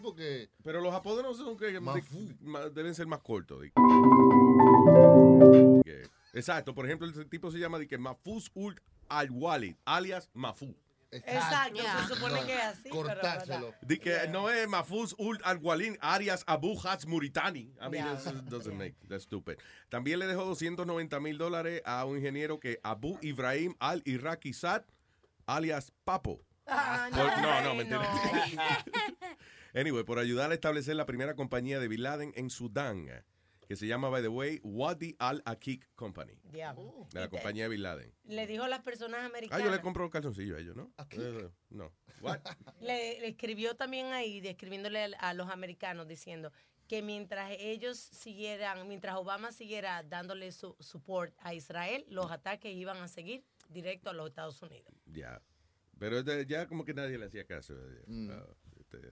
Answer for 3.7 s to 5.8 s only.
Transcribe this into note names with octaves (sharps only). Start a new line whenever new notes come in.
B3 B5
C6
B5
C3 B5
C6
B5
B3 B5
C3 A5
B5
A5
E3 D5
C5
D5
C3
C3 D5